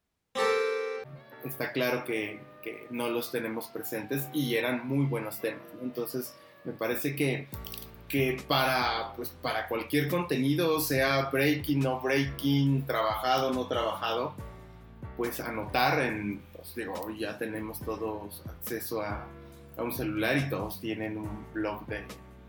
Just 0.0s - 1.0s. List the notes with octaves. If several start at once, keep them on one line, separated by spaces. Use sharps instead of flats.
C4 G4 A4 A#4